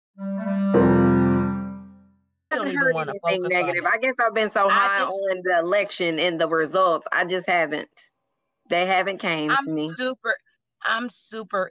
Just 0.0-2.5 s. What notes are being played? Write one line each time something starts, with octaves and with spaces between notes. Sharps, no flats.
G3
A3
G3
F2 C3 F3 C4